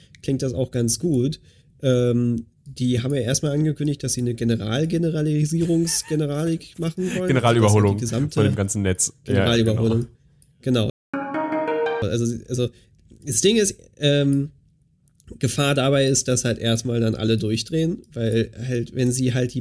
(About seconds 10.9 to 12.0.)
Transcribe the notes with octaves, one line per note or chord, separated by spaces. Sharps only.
C#4
D#4
D#4
A#4
G5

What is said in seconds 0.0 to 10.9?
klingt das auch ganz gut. Ähm, die haben ja erstmal angekündigt, dass sie eine Generalgeneralisierungsgeneralik machen wollen. Generalüberholung Also gesamte von dem ganzen Netz. Generalüberholung. Ja, genau.